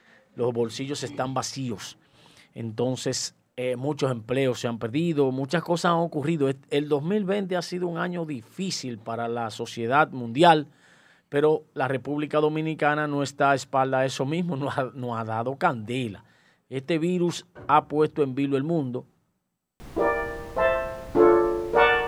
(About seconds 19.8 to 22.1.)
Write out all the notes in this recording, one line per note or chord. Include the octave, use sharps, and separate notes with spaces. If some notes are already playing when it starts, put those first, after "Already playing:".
E4 G4 A#4 D5
C5 E5 A5 C6
D4 F4 A4 C#5
A#4 D5 F#5 A5 C#6